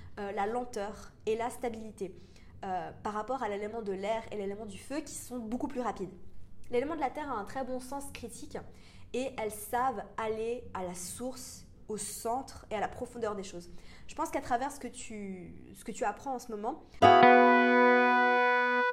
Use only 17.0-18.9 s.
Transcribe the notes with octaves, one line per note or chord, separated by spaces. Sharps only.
B3 E4 F#4 G#4 F5 B5
B3 B4